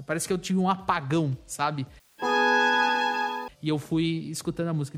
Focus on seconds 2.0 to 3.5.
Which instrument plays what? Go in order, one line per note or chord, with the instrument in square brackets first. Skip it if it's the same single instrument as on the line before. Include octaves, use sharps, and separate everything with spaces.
[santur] B3 G#4 [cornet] B4 [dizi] G#5 [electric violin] A5 G#6